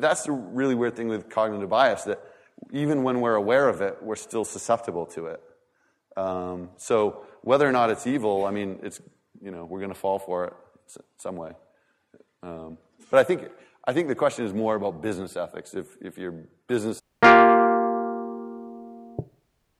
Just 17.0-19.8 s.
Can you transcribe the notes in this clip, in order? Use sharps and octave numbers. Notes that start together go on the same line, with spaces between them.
A#3 F4 G4